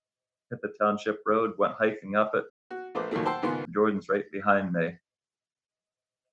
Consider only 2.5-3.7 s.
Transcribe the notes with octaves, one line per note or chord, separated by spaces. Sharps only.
F#4
A#1 A3 A#3 B4 C5 D6
D#2 A#2 D#3 F#3 A3
C5 F#5 G5 A5 C6 E6
C#2 G#2 D#3 B3 F4 C6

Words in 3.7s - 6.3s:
Jordan's right behind me.